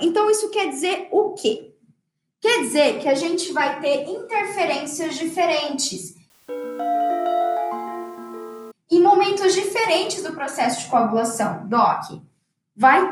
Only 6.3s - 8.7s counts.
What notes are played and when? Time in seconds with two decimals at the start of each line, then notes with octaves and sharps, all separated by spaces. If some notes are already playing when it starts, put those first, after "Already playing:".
6.48 D4 B4
6.64 A#3
6.79 D4 F5
6.95 A4
7.00 F5
7.10 F4 E5
7.26 A4 F5
7.41 A4 F#5
7.56 F4 G#5
7.71 A#3 C6
7.87 F4
8.03 F4
8.18 A#3
8.34 A4
8.49 A#3